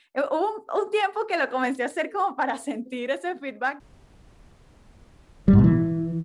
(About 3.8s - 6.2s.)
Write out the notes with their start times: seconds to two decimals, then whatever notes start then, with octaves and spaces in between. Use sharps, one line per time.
5.48 G3
5.53 G#2
5.59 B2
5.64 E3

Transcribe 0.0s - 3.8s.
Eh, hubo un, un, tiempo que lo comencé a hacer como para sentir ese feedback